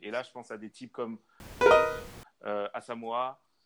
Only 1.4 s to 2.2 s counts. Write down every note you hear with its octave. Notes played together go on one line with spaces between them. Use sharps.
A#4 B4 D#5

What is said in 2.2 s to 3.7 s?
euh, Asamoah,